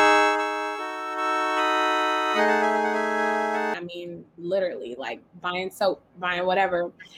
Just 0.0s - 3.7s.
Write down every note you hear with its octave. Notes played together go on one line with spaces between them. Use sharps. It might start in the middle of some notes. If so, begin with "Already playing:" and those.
Already playing: D#4 G#4 C#6 E6
C#6 E6
D#4 F#4 A4
C#6 E6
B5 D#6
A3 D#4 G#4 D#5 F#5
F#5 A5
E5 G#5
G#5
F#5
E5 G#5
F#5 A5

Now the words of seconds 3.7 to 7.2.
I mean, literally, like buying soap, buying whatever.